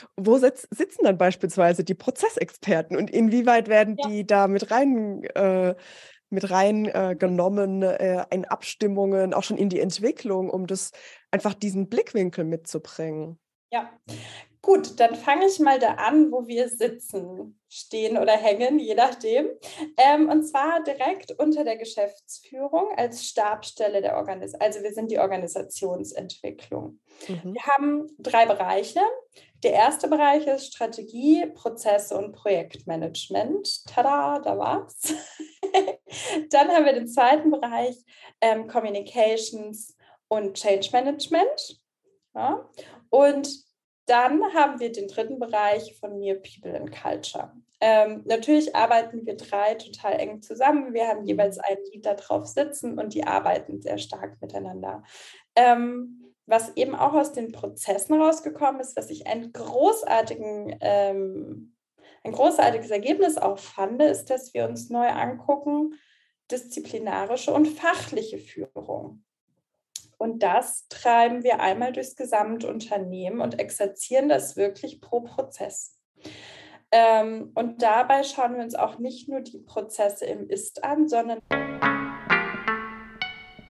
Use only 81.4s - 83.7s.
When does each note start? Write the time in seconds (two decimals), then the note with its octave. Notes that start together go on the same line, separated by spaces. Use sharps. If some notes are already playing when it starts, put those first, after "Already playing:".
81.51 D2 C#4
81.82 C#3 G#3 A3 C#4
82.30 F3 G#3 A#3 F4 G4
82.68 A3
83.22 F#5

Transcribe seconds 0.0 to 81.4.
Wo sitz, sitzen dann beispielsweise die Prozessexperten und inwieweit werden ja. die da mit rein äh, mit reingenommen äh, in Abstimmungen, auch schon in die Entwicklung, um das einfach diesen Blickwinkel mitzubringen. Ja, gut, dann fange ich mal da an, wo wir sitzen, stehen oder hängen, je nachdem. Ähm, und zwar direkt unter der Geschäftsführung als Stabstelle der Organisation. Also wir sind die Organisationsentwicklung. Mhm. Wir haben drei Bereiche. Der erste Bereich ist Strategie, Prozesse und Projektmanagement. Tada, da war's. Dann haben wir den zweiten Bereich ähm, Communications und Change Management. Ja? Und dann haben wir den dritten Bereich von mir, People and Culture. Ähm, natürlich arbeiten wir drei total eng zusammen. Wir haben jeweils einen Lead da drauf sitzen und die arbeiten sehr stark miteinander. Ähm, was eben auch aus den Prozessen rausgekommen ist, was ich einen großartigen, ähm, ein großartiges Ergebnis auch fand, ist, dass wir uns neu angucken, disziplinarische und fachliche Führung. Und das treiben wir einmal durchs Gesamtunternehmen und exerzieren das wirklich pro Prozess. Ähm, und dabei schauen wir uns auch nicht nur die Prozesse im Ist an, sondern